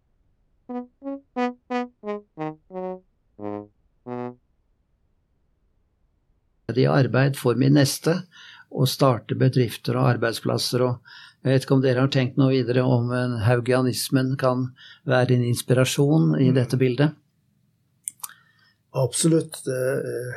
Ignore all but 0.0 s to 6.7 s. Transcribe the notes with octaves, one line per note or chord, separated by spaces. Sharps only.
B3
C#4
B3
B3
G#3
D#3
F#3
G#2
B2